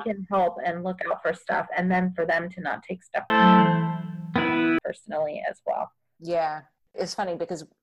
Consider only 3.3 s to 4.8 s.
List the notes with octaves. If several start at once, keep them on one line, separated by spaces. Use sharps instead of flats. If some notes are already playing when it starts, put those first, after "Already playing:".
Already playing: A3 E4 A4 C5
F#3
E3
B3 E4 B4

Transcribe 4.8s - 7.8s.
personally as well Yeah. It's funny because